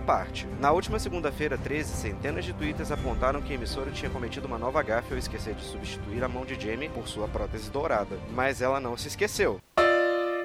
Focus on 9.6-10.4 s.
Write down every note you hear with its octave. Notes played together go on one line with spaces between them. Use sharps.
F4 D5 D#5 E6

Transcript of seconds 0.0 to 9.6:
parte. Na última segunda-feira 13, centenas de twitters apontaram que a emissora tinha cometido uma nova gafe ao esquecer de substituir a mão de Jamie por sua prótese dourada. Mas ela não se esqueceu.